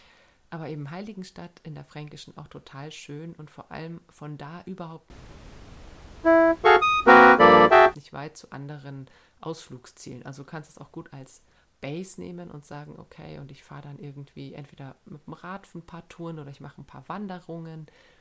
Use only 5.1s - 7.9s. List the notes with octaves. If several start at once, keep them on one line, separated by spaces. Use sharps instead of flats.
E4
F#4 G#4 A4 F5 C#6
D#6
A#3 C4 F#4 A#4 B4
G2 F3 A#3 A4 D5 B5
F#4 G#4 E5 G5 A5